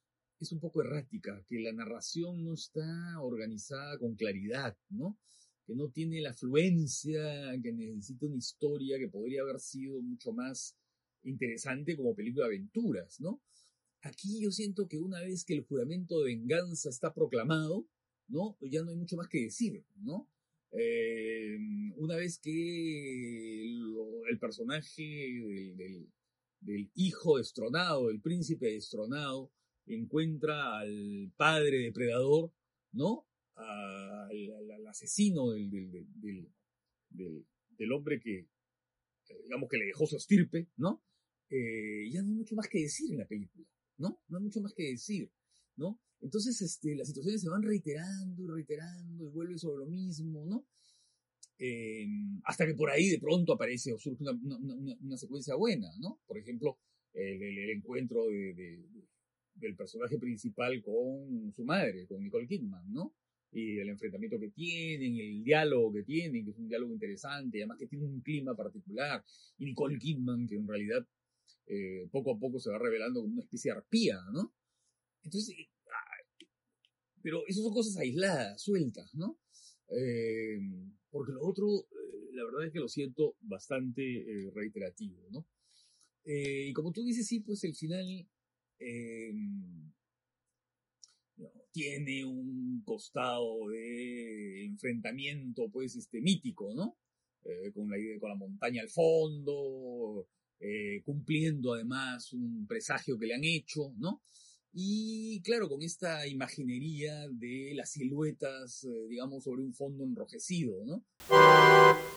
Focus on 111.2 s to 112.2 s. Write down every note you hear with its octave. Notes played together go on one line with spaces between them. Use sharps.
D#3 F#3 G4 B4 C6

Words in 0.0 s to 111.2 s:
Es un poco errática, que la narración no está organizada con claridad, ¿no? Que no tiene la fluencia, que necesita una historia que podría haber sido mucho más interesante como película de aventuras, ¿no? Aquí yo siento que una vez que el juramento de venganza está proclamado, ¿no? Ya no hay mucho más que decir, ¿no? Eh, una vez que el personaje del, hijo destronado, del príncipe destronado, encuentra al padre depredador, ¿no? Al, asesino del, del, hombre que, eh, digamos que le dejó su estirpe, ¿no? Eh, ya no hay mucho más que decir en la película, ¿no? No hay mucho más que decir, ¿no? Entonces, este, las situaciones se van reiterando y reiterando y vuelve sobre lo mismo, ¿no? Em, hasta que por ahí de pronto aparece o surge una, secuencia buena, ¿no? Por ejemplo, el, encuentro del personaje principal con su madre, con Nicole Kidman, ¿no? Y el enfrentamiento que tienen, el diálogo que tienen, que es un diálogo interesante, además que tiene un clima particular, y Nicole Kidman, que en realidad eh, poco a poco se va revelando como una especie de arpía, ¿no? Entonces, pero esas son cosas aisladas, sueltas, ¿no? Eh, porque lo otro, eh, la verdad es que lo siento bastante eh, reiterativo, ¿no? y como tú dices, sí, pues el final tiene un costado de enfrentamiento, pues, este, mítico, ¿no? con, la, con la montaña al fondo, cumpliendo además un presagio que le han hecho, ¿no? Y claro, con esta imaginería de las siluetas, eh, digamos, sobre un fondo enrojecido, ¿no?